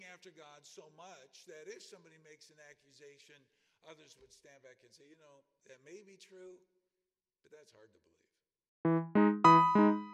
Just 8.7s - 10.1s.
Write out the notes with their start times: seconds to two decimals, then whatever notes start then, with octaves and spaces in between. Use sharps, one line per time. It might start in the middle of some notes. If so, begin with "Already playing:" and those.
8.85 E3
9.15 G#3 D#4
9.44 E3 B5 D#6
9.75 G#3 D#4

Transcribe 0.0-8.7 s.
after God so much that if somebody makes an accusation, others would stand back and say, you know, that may be true, but that's hard to believe.